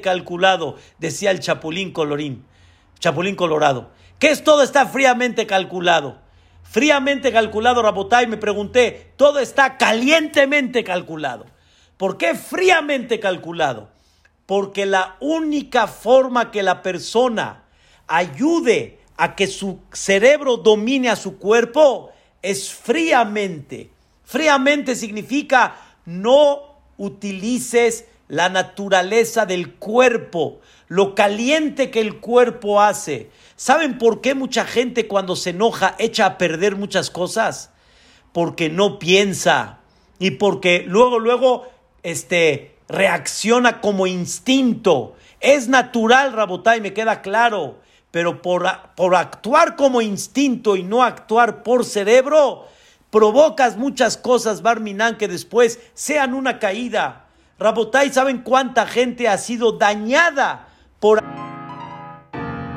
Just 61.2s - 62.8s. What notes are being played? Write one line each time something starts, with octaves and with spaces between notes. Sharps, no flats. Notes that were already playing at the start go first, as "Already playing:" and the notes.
Already playing: E2 C#3 E3
C6
B5
A#5
B5
F1 D#2 C#3 F3 A5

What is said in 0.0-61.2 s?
calculado, decía el Chapulín Colorín, Chapulín Colorado. ¿Qué es todo está fríamente calculado? Fríamente calculado, Rabotay, me pregunté, todo está calientemente calculado. ¿Por qué fríamente calculado? Porque la única forma que la persona ayude a que su cerebro domine a su cuerpo es fríamente. Fríamente significa no utilices la naturaleza del cuerpo, lo caliente que el cuerpo hace. ¿Saben por qué mucha gente cuando se enoja echa a perder muchas cosas? Porque no piensa y porque luego, luego, este, reacciona como instinto. Es natural, Rabotay, me queda claro, pero por, por actuar como instinto y no actuar por cerebro, provocas muchas cosas, Barminan, que después sean una caída. Rabotay, ¿saben cuánta gente ha sido dañada por